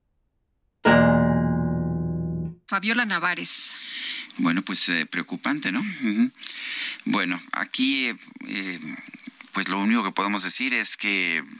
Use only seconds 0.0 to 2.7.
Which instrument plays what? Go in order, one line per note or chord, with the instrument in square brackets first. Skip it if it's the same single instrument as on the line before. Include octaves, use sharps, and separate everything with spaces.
[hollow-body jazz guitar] B1 E2 A#2 G#3 A#4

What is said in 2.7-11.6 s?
Fabiola Navares. Bueno, pues eh, preocupante, ¿no? Bueno, aquí, eh, pues lo único que podemos decir es que